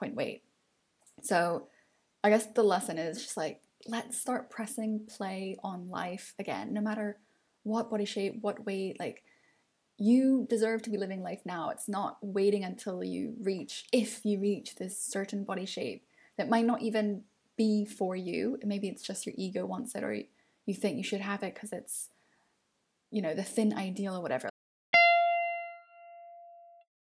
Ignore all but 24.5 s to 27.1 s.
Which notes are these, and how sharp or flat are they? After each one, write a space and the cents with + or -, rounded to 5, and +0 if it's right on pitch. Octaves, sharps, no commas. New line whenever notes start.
F5 -25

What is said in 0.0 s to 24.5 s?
point weight. So, I guess the lesson is just like, let's start pressing play on life again, no matter what body shape, what weight, like, you deserve to be living life now. It's not waiting until you reach, if you reach this certain body shape that might not even be for you. Maybe it's just your ego wants it or you think you should have it because it's, you know, the thin ideal or whatever.